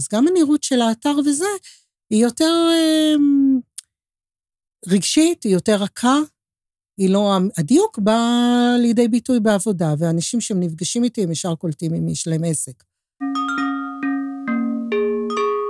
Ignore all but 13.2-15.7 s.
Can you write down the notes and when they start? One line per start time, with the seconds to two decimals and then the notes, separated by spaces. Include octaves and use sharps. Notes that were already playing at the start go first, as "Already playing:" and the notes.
Already playing: C#4
13.35 D#6
13.48 F6
13.58 C#4 D#6
14.03 C#4
14.48 A#3
14.92 G#4
15.30 D#6
15.37 G#4 C#6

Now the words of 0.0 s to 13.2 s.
אז גם הנראות של האתר וזה, היא יותר אה, רגשית, היא יותר רכה, היא לא... הדיוק בא לידי ביטוי בעבודה, ואנשים שהם נפגשים איתי, הם ישר קולטים אם יש להם עסק.